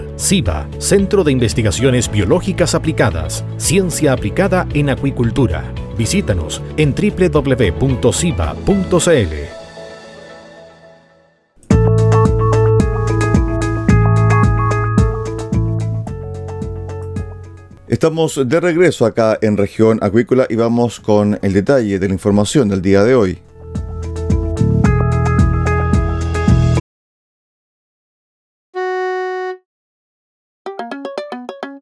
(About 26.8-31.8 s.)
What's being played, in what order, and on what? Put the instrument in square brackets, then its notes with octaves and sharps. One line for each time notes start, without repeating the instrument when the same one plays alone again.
[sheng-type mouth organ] F#4
[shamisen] G4
A#3
C#4
C#5
D5
B3
C#5
C#4